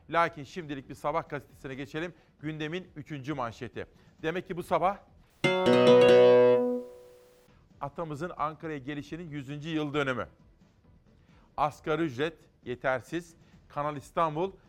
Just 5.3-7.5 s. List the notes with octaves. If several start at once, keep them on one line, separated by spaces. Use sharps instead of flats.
F#3 F5
B2
D#5
B3
C#5
B2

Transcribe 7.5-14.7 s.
atamızın Ankara'ya gelişinin 100. yıl dönümü. Asgari ücret yetersiz, Kanal İstanbul